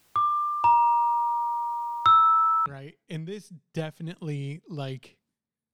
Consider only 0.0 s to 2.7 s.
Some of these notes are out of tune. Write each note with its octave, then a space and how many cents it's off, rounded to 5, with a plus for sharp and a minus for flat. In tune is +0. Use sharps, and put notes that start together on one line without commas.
D6 +20
A#5 +25
E6 -5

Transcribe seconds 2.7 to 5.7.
Right. And this definitely like